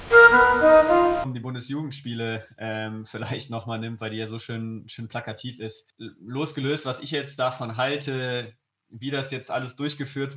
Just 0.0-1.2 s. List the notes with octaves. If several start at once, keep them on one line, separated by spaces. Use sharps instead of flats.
A#4
B3
D#4
F4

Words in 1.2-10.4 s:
um die Bundesjugendspiele ähm, vielleicht nochmal nimmt, weil die ja so schön, schön plakativ ist. Losgelöst, was ich jetzt davon halte, wie das jetzt alles durchgeführt